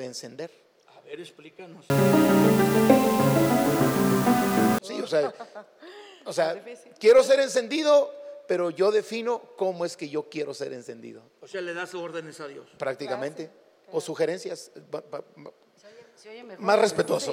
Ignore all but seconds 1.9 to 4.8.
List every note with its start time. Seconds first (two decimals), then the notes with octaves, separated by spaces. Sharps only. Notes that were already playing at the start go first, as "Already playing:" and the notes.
Already playing: C#3
1.98 G3
2.13 D#4
2.29 G3
2.44 A3
2.59 G4
2.75 A3
2.90 C4
3.04 A3
3.19 C#3
3.35 E4
3.50 B3
3.66 D3
3.81 C3
3.96 G3
4.11 C3
4.26 B3
4.41 G3
4.57 A2